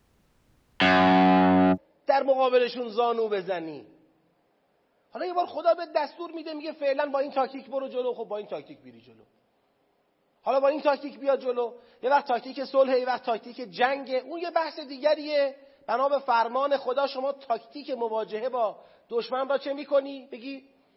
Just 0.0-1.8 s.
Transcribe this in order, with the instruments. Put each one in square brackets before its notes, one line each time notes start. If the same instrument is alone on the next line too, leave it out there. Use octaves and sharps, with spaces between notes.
[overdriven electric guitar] F#2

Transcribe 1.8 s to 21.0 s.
در مقابلشون زانو بزنی. حالا یه بار خدا به دستور میده میگه فعلا با این تاکتیک برو جلو. خب با این تاکتیک بری جلو. حالا با این تاکتیک بیا جلو. یه وقت تاکتیک صلح یه وقت تاکتیک جنگ. اون یه بحث دیگریه. بنا به فرمان خدا شما تاکتیک مواجهه با دشمن را چه می‌کنی؟ بگی